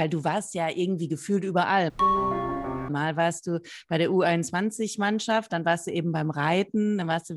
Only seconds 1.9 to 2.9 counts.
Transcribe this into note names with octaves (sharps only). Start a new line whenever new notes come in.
G3 C#6
C3
F4
C#4
C3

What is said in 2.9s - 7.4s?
Mal warst du bei der U21-Mannschaft, dann warst du eben beim Reiten, dann warst du